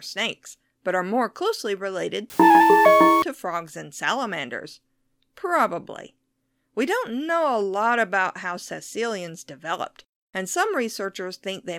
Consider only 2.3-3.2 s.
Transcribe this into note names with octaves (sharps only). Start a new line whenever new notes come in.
E4 A5
G#5
E4
A5
G#4
D#5 C#6
E4